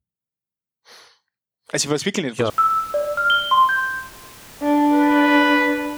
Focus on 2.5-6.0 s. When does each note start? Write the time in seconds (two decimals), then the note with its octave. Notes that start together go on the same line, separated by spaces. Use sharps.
2.58 E6
2.94 D5
3.17 F6
3.30 G7
3.51 C6
3.69 G6
4.62 D4
4.94 B4